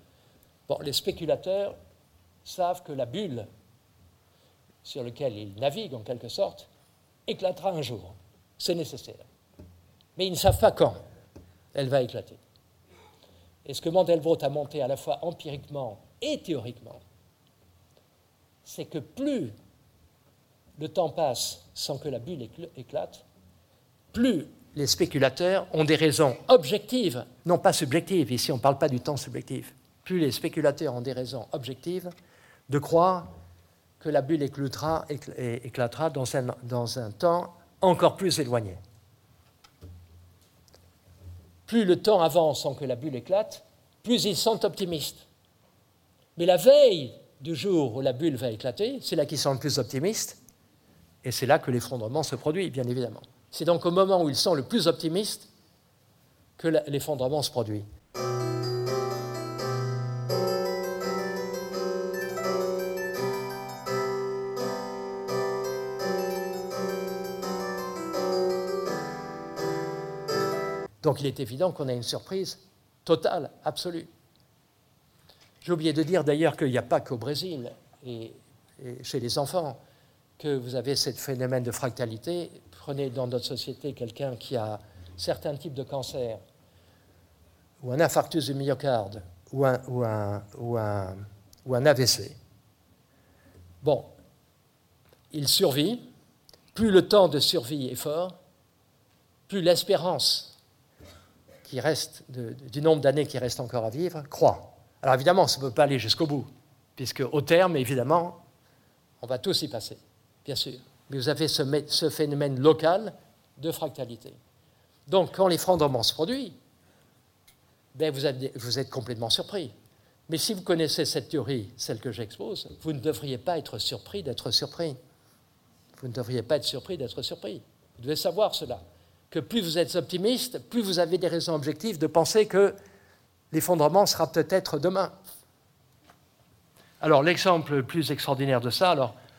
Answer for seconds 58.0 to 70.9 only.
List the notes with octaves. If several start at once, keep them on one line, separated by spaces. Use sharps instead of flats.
B2 A3 C4 D5
E4
F#4
B2 A3 C4 G4
D4
E4
B2 A3 C4 G4
G2 F#3 C4 A4
A4
B4
C5
G2 F#3 C4 E5
D5
B4
C5
G2 F#3 C4
A5
G5
F#5
E5
G2 F#3 C4 D5
F#5
G5
A5
C3 G3 B3 G5
G5
G5
F#5
C3 G3 B3 E5
C3 G3 B3
C3 G3 B3 D5
C5
G2 F#3 C4 D5
A5
G5
A5
F#5
G2 F#3 C4 D5
G5
G5
G5
G2 F#3 C4 F#5
D5
C5
E4
G2 F#3 C4 D4
F#4
G4
G4
E2 D3 G3 B3
E2 D3 G3 B3
E2 D3 G3 B3 A4
F#5
E5